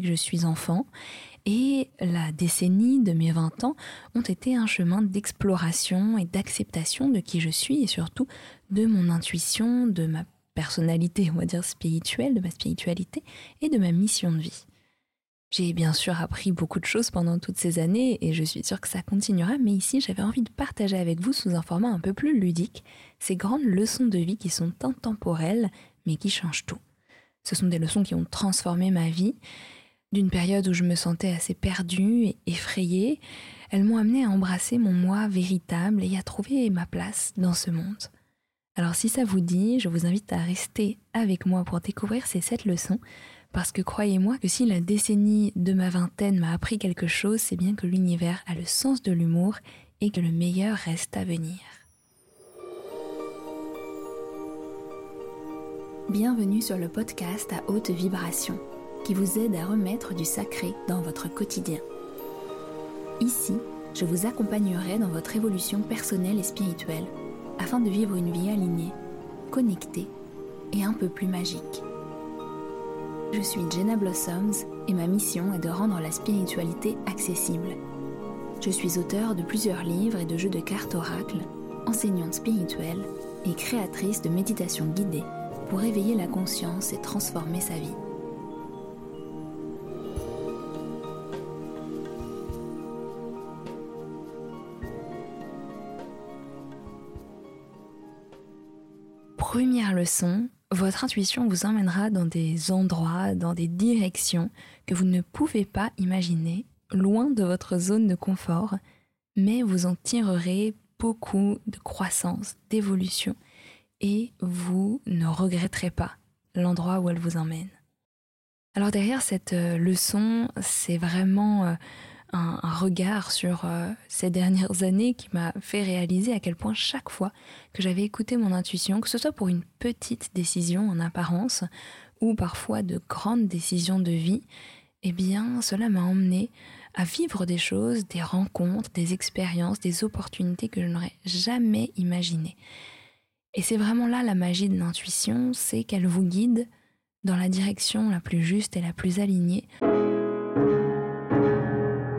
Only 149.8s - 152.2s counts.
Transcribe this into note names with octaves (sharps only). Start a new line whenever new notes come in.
B2 G#3 C#4 E4
D2 C#3 G#3
E1 D2 C#3 G#3 C#4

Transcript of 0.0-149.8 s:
que je suis enfant et la décennie de mes 20 ans ont été un chemin d'exploration et d'acceptation de qui je suis et surtout de mon intuition, de ma personnalité, on va dire spirituelle, de ma spiritualité et de ma mission de vie. J'ai bien sûr appris beaucoup de choses pendant toutes ces années et je suis sûre que ça continuera, mais ici j'avais envie de partager avec vous sous un format un peu plus ludique ces grandes leçons de vie qui sont intemporelles mais qui changent tout. Ce sont des leçons qui ont transformé ma vie. D'une période où je me sentais assez perdue et effrayée, elles m'ont amené à embrasser mon moi véritable et à trouver ma place dans ce monde. Alors si ça vous dit, je vous invite à rester avec moi pour découvrir ces sept leçons, parce que croyez-moi que si la décennie de ma vingtaine m'a appris quelque chose, c'est bien que l'univers a le sens de l'humour et que le meilleur reste à venir. Bienvenue sur le podcast à haute vibration qui vous aide à remettre du sacré dans votre quotidien. Ici, je vous accompagnerai dans votre évolution personnelle et spirituelle afin de vivre une vie alignée, connectée et un peu plus magique. Je suis Jenna Blossoms et ma mission est de rendre la spiritualité accessible. Je suis auteur de plusieurs livres et de jeux de cartes oracles, enseignante spirituelle et créatrice de méditation guidée pour éveiller la conscience et transformer sa vie. Première leçon, votre intuition vous emmènera dans des endroits, dans des directions que vous ne pouvez pas imaginer, loin de votre zone de confort, mais vous en tirerez beaucoup de croissance, d'évolution et vous ne regretterez pas l'endroit où elle vous emmène. Alors derrière cette euh, leçon, c'est vraiment euh, un, regard sur euh, ces dernières années qui m'a fait réaliser à quel point chaque fois que j'avais écouté mon intuition, que ce soit pour une petite décision en apparence ou parfois de grandes décisions de vie, eh bien cela m'a emmené à vivre des choses, des rencontres, des expériences, des opportunités que je n'aurais jamais imaginées. Et c'est vraiment là la magie de l'intuition, c'est qu'elle vous guide dans la direction la plus juste et la plus alignée,